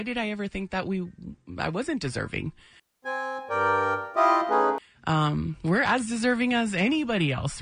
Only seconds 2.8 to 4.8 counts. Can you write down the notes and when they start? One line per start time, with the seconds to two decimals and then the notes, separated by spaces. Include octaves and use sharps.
3.05 C4 G#5
3.50 G2 A#4 D5 G5
4.16 E4 F4 G4 D#5
4.50 A3 C#4 D#4 G#4 B4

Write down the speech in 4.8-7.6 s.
Um, we're as deserving as anybody else,